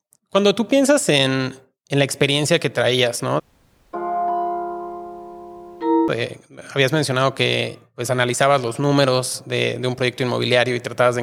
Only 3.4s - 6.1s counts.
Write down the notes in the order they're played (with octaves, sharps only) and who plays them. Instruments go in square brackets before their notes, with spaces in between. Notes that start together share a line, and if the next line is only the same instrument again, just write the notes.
[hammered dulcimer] F3 G#3 F4
B5
[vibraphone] E4 A#4 A#5